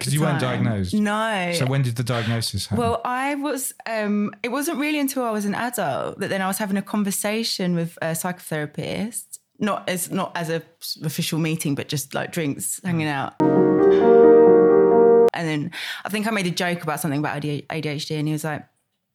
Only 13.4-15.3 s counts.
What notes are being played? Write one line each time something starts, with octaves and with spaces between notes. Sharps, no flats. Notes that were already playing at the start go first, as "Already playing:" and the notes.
Already playing: C#3 F#3 A#3 D#4
F#3
G4
A#3
D#4
F#3
G4
A#3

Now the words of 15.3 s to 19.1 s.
And then I think I made a joke about something about ADHD, and he was like,